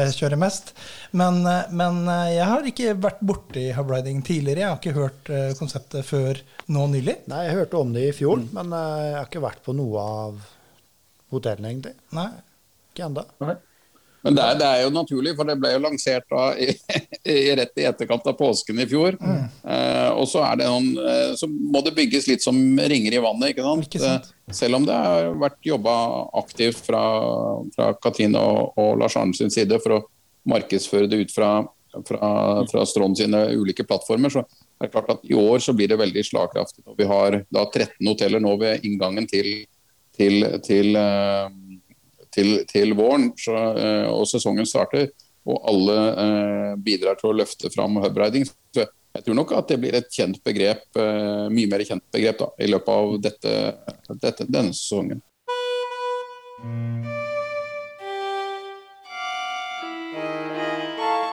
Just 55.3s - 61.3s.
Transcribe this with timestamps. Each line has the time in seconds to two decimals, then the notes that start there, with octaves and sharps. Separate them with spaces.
55.48 B4
55.90 B4
56.59 A#2
57.06 D5
58.01 G4
59.08 F5 F#5 D6
59.79 E4
60.14 D#3 G#4 D#5 G#5
60.52 E4 F4 D#5
60.97 A4 F5 A5 A#5 C#6